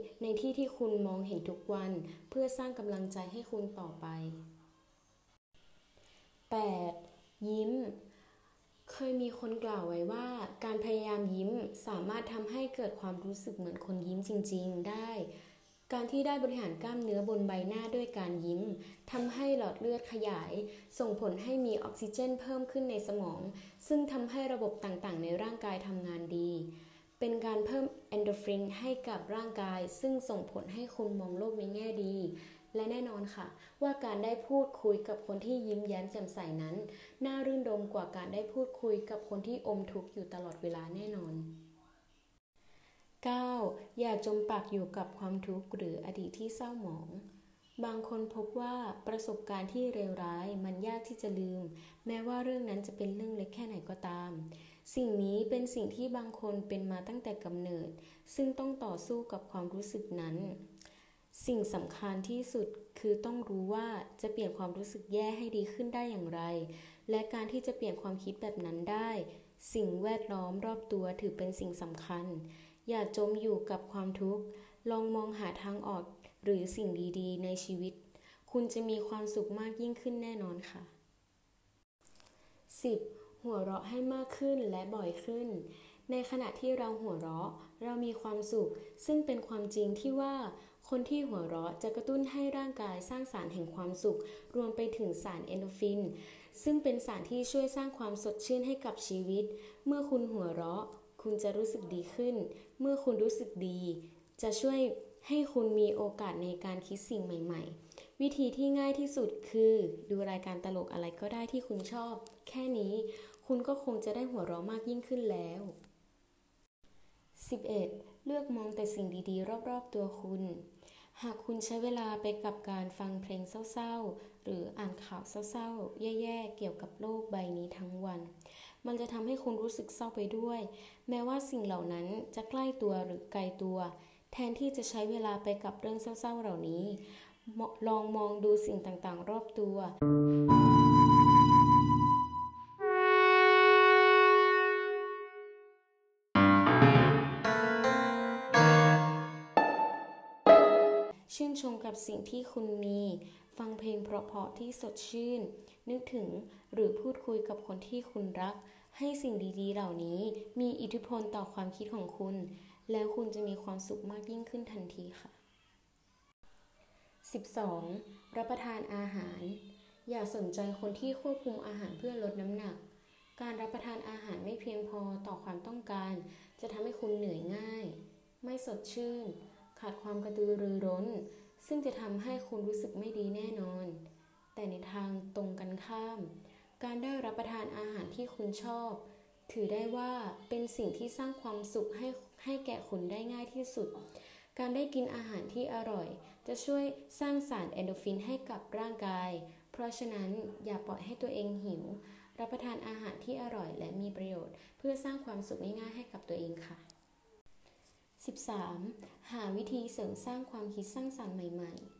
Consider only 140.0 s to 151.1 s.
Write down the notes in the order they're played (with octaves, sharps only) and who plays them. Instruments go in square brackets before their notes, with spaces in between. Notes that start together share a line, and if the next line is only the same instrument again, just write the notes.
[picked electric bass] D3
[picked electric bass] E2 A#2 D3 [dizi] B5
[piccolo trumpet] F#4 [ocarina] G#4
[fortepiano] G2
B1
C#3
D2
[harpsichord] A3 [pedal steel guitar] A#3 B4
[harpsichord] C4
[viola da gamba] D#3 [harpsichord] A#3 B4 F5 [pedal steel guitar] C#5
[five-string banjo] A5
G#4 E5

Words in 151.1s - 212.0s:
ชื่นชมกับสิ่งที่คุณมีฟังเพลงเพราะๆที่สดชื่นนึกถึงหรือพูดคุยกับคนที่คุณรักให้สิ่งดีๆ เหล่านี้มีอิทธิพลต่อความคิดของคุณแล้วคุณจะมีความสุขมากยิ่งขึ้นทันทีค่ะ 12. รับประทานอาหารอย่าสนใจคนที่ควบคุมอาหารเพื่อลดน้ำหนักการรับประทานอาหารไม่เพียงพอต่อความต้องการจะทำให้คุณเหนื่อยง่ายไม่สดชื่นขาดความกระตือรือร้นซึ่งจะทำให้คุณรู้สึกไม่ดีแน่นอนแต่ในทางตรงกันข้ามการได้รับประทานอาหารที่คุณชอบถือได้ว่าเป็นสิ่งที่สร้างความสุขให้ให้แก่คุณได้ง่ายที่สุดการได้กินอาหารที่อร่อยจะช่วยสร้างสารเอนโดฟินให้กับร่างกายเพราะฉะนั้นอย่าปล่อยให้ตัวเองหิวรับประทานอาหารที่อร่อยและมีประโยชน์ เพื่อสร้างความสุขง่ายๆให้กับตัวเองค่ะ 13. หาวิธีเสริมสร้างความคิดสร้างสรรค์ใหม่